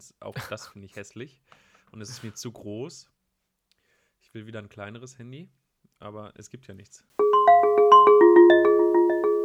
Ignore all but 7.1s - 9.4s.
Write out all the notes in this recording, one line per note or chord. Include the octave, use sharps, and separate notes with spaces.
G#4
C6
F5
G#4
G#4
C6
G#4
F4
F4
D#5
G#4
F4
F4
D#5
G#4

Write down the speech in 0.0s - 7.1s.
es, auch das finde ich hässlich. Und es ist mir zu groß. Ich will wieder ein kleineres Handy. Aber es gibt ja nichts.